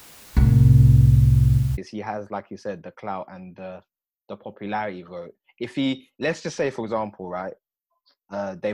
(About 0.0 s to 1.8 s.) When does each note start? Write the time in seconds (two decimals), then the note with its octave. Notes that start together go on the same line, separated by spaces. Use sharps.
0.37 C2 A2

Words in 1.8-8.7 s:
is he has, like you said, the clout and the the popularity vote. If he, let's just say, for example, right, uh, they